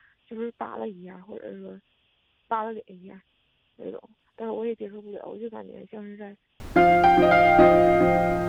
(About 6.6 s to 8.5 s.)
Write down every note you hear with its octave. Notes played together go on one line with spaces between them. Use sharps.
F3 F5
G5
F3 D#5
F5
F3 D#5
F3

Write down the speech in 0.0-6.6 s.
就是扒拉一下，或者说扒拉脸一下那种。但是我也接受不了，我就感觉像是在